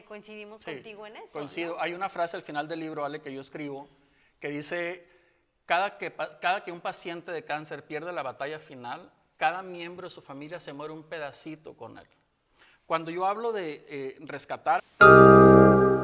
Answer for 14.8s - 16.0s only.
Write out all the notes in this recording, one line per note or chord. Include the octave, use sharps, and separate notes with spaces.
C2 G#3 G4 D#6 F6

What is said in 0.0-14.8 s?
coincidimos Sí, contigo en eso. Coincido. ¿no? Hay una frase al final del libro, Ale, que yo escribo, que dice, cada que, cada que un paciente de cáncer pierde la batalla final, cada miembro de su familia se muere un pedacito con él. Cuando yo hablo de eh, rescatar